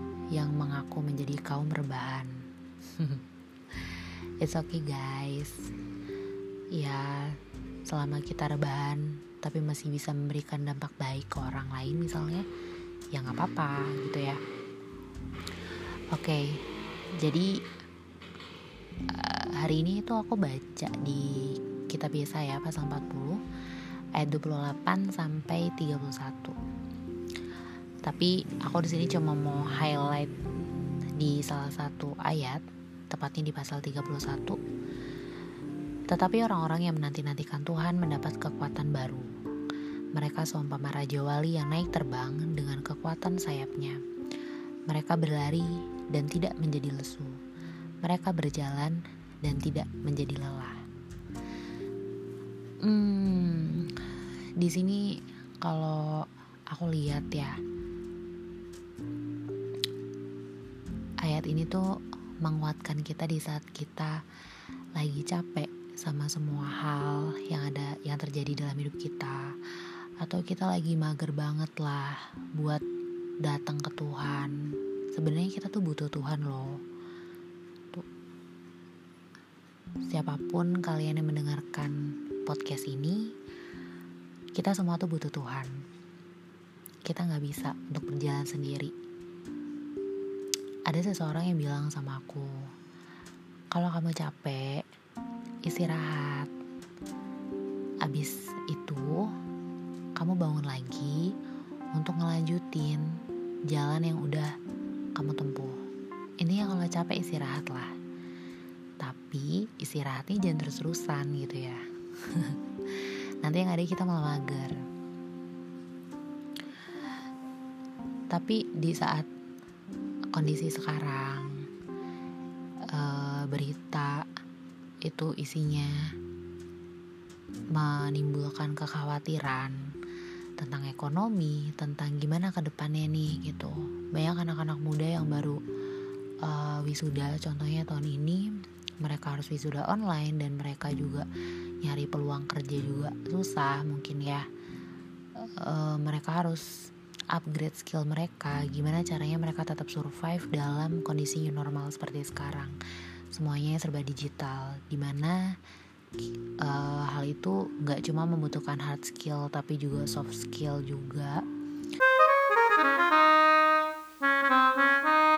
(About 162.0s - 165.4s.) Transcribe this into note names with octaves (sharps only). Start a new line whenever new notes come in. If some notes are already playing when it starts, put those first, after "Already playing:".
C5
D#5
C#5
G#4
A#4
G#4
D#4
C#4
F4
D#4
C#4
C#4
C4
C#4
D#4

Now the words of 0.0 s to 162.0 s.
yang mengaku menjadi kaum rebahan. It's okay guys. Ya selama kita rebahan tapi masih bisa memberikan dampak baik ke orang lain misalnya ya nggak apa-apa gitu ya. Oke okay, jadi uh, hari ini tuh aku baca di kitab biasa ya pasal 40 ayat 28 sampai 31. Tapi aku di sini cuma mau highlight di salah satu ayat, tepatnya di pasal 31. Tetapi orang-orang yang menanti-nantikan Tuhan mendapat kekuatan baru. Mereka seumpama raja wali yang naik terbang dengan kekuatan sayapnya. Mereka berlari dan tidak menjadi lesu. Mereka berjalan dan tidak menjadi lelah. Hmm, di sini kalau aku lihat ya ayat ini tuh menguatkan kita di saat kita lagi capek sama semua hal yang ada yang terjadi dalam hidup kita. Atau kita lagi mager banget lah buat datang ke Tuhan. Sebenarnya kita tuh butuh Tuhan loh. Tuh. Siapa pun kalian yang mendengarkan podcast ini kita semua tuh butuh Tuhan. Kita nggak bisa untuk berjalan sendiri. Ada seseorang yang bilang sama aku, kalau kamu capek, istirahat. Abis itu, kamu bangun lagi untuk ngelanjutin jalan yang udah kamu tempuh. Ini yang kalau capek istirahat lah. Tapi istirahatnya jangan terus-terusan gitu ya. nanti yang ada kita malah mager tapi di saat kondisi sekarang uh, berita itu isinya menimbulkan kekhawatiran tentang ekonomi, tentang gimana ke depannya nih gitu. Banyak anak-anak muda yang baru uh, wisuda, contohnya tahun ini mereka harus wisuda online dan mereka juga nyari peluang kerja juga susah mungkin ya. E, mereka harus upgrade skill mereka. Gimana caranya mereka tetap survive dalam kondisi new normal seperti sekarang? Semuanya serba digital. Di mana e, hal itu nggak cuma membutuhkan hard skill tapi juga soft skill juga.